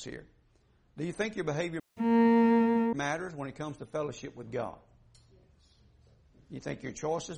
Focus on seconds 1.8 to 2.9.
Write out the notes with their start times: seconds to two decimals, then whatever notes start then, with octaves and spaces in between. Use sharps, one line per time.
2.02 A#3